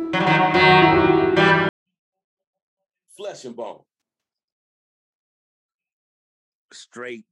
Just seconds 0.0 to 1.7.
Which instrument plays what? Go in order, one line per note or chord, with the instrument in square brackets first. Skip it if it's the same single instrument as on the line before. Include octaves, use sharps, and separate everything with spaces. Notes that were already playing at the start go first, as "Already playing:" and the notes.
Already playing: [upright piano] E4
[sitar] F#3
G3
D#3 F#3
[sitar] D#3 F#3 [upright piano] F#4
[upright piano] F#4
E4
G4
F#4
[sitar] E3 G3